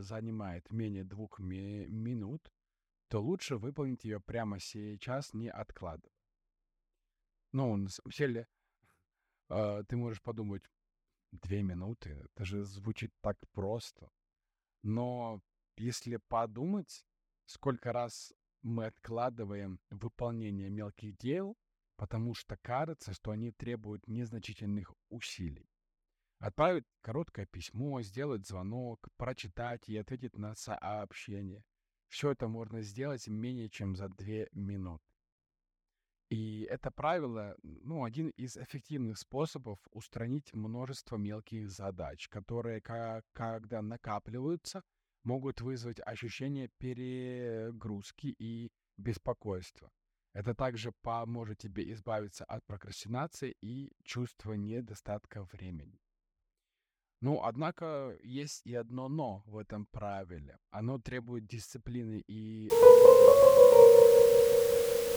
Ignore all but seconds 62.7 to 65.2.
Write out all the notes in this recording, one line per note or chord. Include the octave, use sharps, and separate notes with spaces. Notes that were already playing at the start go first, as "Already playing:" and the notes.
Already playing: A4 A#4
B4
C5
C#5
C5
B4
A#4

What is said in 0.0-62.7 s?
занимает менее двух ми минут, то лучше выполнить ее прямо сейчас, не откладывая. Ну, на самом деле, э, ты можешь подумать, Две минуты. Это же звучит так просто. Но если подумать, сколько раз мы откладываем выполнение мелких дел, потому что кажется, что они требуют незначительных усилий. Отправить короткое письмо, сделать звонок, прочитать и ответить на сообщение. Все это можно сделать менее чем за две минуты. И это правило, ну, один из эффективных способов устранить множество мелких задач, которые, когда накапливаются, могут вызвать ощущение перегрузки и беспокойства. Это также поможет тебе избавиться от прокрастинации и чувства недостатка времени. Ну, однако есть и одно «но» в этом правиле. Оно требует дисциплины и